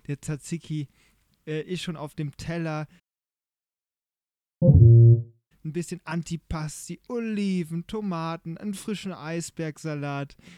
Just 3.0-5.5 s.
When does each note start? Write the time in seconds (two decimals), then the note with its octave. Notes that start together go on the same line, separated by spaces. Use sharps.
4.62 F3
4.68 D3
4.73 F2
4.79 A#2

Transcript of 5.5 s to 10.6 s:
Ein bisschen Antipasti, Oliven, Tomaten, einen frischen Eisbergsalat.